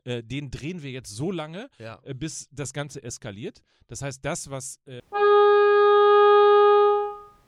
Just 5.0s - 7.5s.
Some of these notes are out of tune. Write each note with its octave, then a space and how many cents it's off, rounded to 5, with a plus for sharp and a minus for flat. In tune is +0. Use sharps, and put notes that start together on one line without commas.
G#4 -15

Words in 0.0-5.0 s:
Äh, den drehen wir jetzt so lange, Ja. bis das Ganze eskaliert. Das heißt, das, was